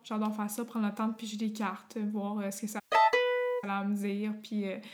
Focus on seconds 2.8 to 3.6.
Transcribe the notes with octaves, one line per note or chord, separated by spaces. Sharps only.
D#5 E5 A5
B4